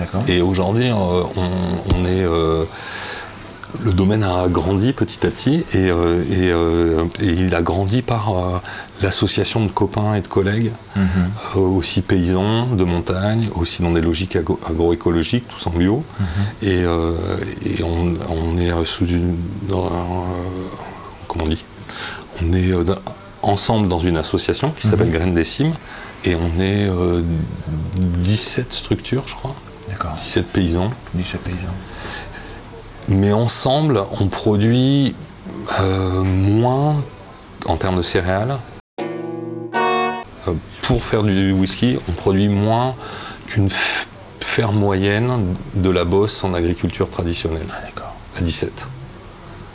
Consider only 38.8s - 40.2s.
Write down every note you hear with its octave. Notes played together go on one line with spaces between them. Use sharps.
A#2 E3
D#2 A#3 F#4 A#5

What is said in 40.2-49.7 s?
Euh, pour faire du whisky, on produit moins qu'une ferme moyenne de la bosse en agriculture traditionnelle. D'accord. À 17.